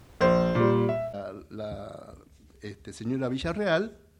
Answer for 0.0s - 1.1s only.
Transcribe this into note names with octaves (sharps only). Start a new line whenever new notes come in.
A#1 C5
A#2 G3
E5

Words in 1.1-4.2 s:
la- este, señora Villarreal,